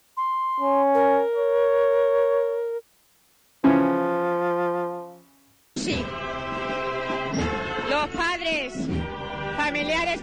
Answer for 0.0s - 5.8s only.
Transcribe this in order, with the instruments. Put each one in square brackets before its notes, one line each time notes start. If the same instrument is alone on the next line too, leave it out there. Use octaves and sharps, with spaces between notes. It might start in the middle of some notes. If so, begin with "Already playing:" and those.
[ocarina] C6
[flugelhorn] C#4
[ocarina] A#4
[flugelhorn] C#5
[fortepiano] C#3 E3 C#4 [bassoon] F3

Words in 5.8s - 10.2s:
sí, los padres familiares